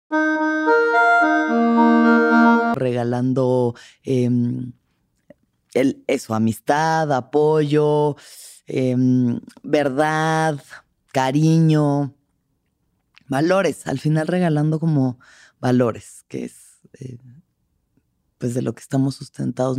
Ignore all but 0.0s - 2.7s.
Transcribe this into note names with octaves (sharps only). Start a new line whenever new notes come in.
D#4
D#4
A#4
F5
D#4
A#3
D#4
A#4
A#3
A#3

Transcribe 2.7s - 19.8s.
regalando em, eso, amistad, apoyo, em, verdad, cariño, valores, al final regalando como valores, que es eh, pues de lo que estamos sustentados